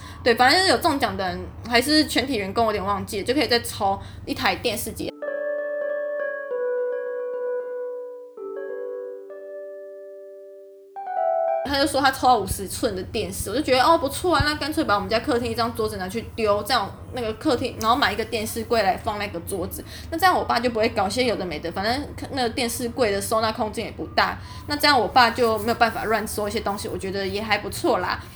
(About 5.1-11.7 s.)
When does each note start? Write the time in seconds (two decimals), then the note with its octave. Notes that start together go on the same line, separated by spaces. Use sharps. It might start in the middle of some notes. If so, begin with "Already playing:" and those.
Already playing: D4 A4
5.22 D5
5.28 C#5
5.58 D5
5.81 C#5
5.89 D5
6.20 C#5
6.51 B4
6.65 C#5
6.78 B4
6.92 C#5
7.06 B4
7.20 C#5
7.34 B4
7.47 C#5
7.60 B4
8.37 D4 G4 A4
8.57 C#5
8.69 B4
9.30 D5
10.96 G5
11.07 F#5
11.17 E5
11.48 G5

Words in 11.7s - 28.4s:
他就说他抽到五十寸的电视，我就觉得哦不错啊，那干脆把我们家客厅一张桌子拿去丢，这样那个客厅，然后买一个电视柜来放那个桌子，那这样我爸就不会搞些有的没的。反正那个电视柜的收纳空间也不大，那这样我爸就没有办法乱说一些东西，我觉得也还不错啦。